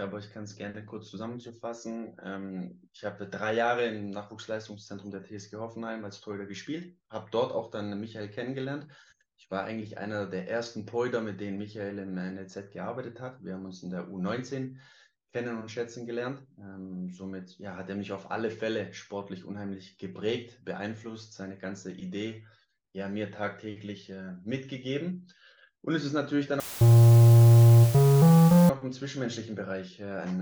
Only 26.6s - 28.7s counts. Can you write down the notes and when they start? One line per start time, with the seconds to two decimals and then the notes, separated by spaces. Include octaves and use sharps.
26.81 A#2
27.94 C#3
28.22 E3
28.51 F3